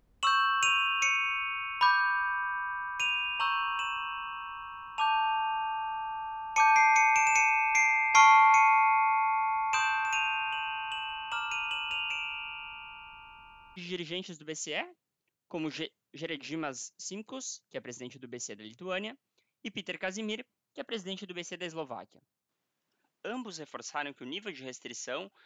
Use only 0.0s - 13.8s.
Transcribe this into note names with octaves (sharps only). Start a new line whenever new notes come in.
C#6 E6 G6 E7 F#7
D#7 F7
C#7 D#7
B5 D6 G6
D#7 F7
A#5 C#6 E6 G6 E7 F#7
E7 F#7
A5 D6 G6 D#7 F7
A5 D6 G6 C#7 D#7
C7 D7
C#7 D#7
D7 E7
E7
C#7 D#7
C7 D7
A5 C#6 F6 C7 D7
C#7 D#7
C6 D#6 G6 D7 E7
E7
D#7 F7
E7 F#7
E7 F#7
A#5 D6 F6 E7 F#7
D#7 F7
E7 F#7
D#7 F7
D7 E7